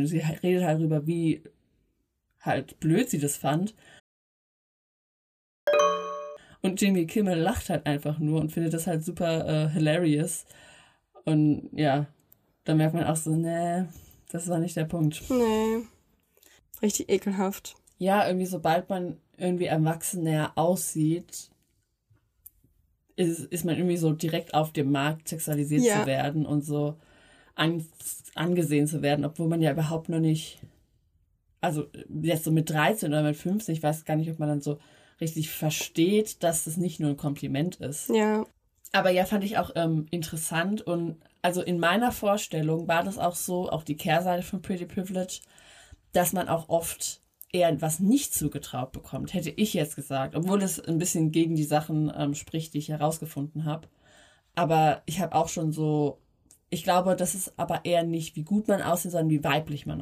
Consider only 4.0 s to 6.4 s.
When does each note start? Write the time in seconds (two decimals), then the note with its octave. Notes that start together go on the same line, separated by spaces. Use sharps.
5.67 D5
5.73 A4
5.79 C#6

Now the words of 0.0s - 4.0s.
Und sie redet halt darüber, wie halt blöd sie das fand.